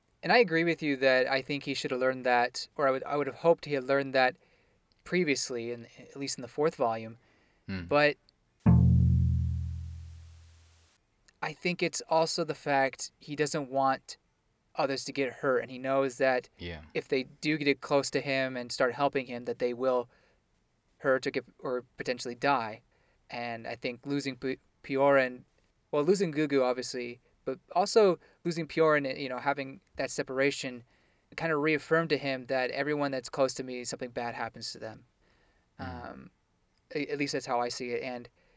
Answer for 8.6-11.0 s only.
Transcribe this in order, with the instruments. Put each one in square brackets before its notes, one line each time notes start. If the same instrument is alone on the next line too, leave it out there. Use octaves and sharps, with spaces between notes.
[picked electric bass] E2 B2 F3 A3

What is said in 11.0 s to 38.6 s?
I think it's also the fact he doesn't want others to get hurt, and he knows that Yeah. if they do get close to him and start helping him, that they will hurt or get or potentially die. And I think losing P- Pioran, well, losing Gugu obviously, but also losing Pioran, you know, having that separation, kind of reaffirmed to him that everyone that's close to me, something bad happens to them. Um, a- at least that's how I see it, and